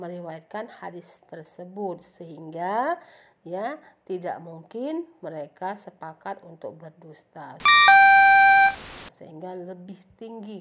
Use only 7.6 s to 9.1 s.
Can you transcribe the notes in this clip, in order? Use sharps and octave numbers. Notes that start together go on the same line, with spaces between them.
D6 A#6
G5